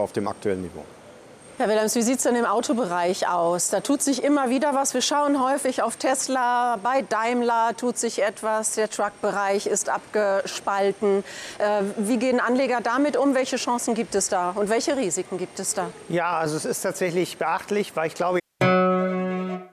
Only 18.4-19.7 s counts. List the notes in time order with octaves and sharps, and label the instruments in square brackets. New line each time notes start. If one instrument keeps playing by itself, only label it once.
[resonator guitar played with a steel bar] F#3